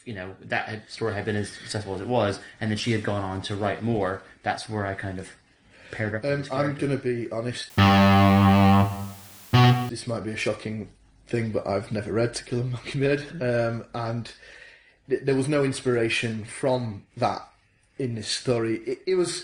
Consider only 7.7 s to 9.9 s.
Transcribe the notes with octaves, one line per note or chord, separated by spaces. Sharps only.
G2
B2